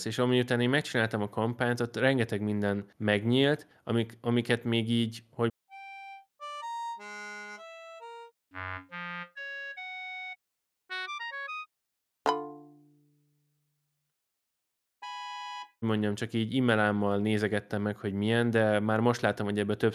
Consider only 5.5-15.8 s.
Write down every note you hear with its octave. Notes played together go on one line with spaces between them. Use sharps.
G5
D5
A#5
G#3
E5
A#4
F#2
F3
C#5
F#5
F#4
D6
A#5
C#5
D#6
D3 F4 B5
G#5 B5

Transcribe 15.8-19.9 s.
mondjam, csak így immelámmal nézegettem meg, hogy milyen, de már most látom, hogy ebbe több